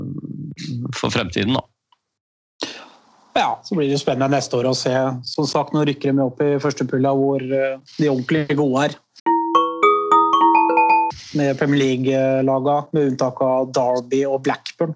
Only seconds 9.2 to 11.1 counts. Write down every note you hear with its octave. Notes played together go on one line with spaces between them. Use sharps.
E4
B4 C#6
G#4 D#6
E4 D#6
C#6
E4
A5
B4
A5
A5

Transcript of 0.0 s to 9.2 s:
for fremtiden, da. Ja, så blir det spennende neste år å se. Som sagt, Nå rykker de opp i første pulla hvor de ordentlig gode er